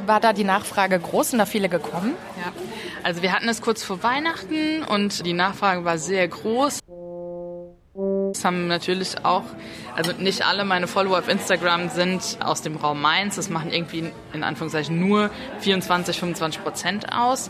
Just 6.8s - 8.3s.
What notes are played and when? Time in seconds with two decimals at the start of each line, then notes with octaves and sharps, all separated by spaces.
6.90 F3
7.96 G3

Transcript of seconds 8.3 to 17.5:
Es haben natürlich auch, also nicht alle meine Follower auf Instagram sind aus dem Raum Mainz. Das machen irgendwie in Anführungszeichen nur 24, 25 Prozent aus.